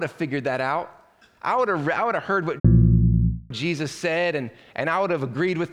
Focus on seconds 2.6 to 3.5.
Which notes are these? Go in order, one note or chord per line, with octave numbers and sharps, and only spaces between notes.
B1 A#2 E3 F3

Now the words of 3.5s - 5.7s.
Jesus said and, and I would have agreed with